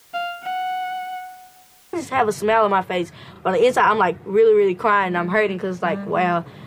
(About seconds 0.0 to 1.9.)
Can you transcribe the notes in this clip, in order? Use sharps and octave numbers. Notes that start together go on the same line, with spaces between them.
F5
F#5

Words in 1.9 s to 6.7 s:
just have a smile on my face, but on the inside, I'm like really, really crying. I'm hurting because like, mm-hmm. wow,